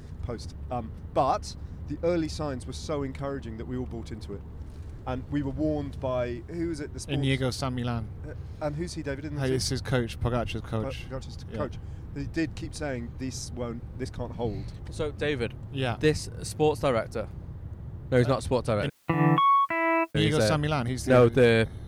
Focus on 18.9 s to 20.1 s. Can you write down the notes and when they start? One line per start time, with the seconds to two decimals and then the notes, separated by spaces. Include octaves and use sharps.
19.09 D3 E3
19.38 C#6
19.70 E4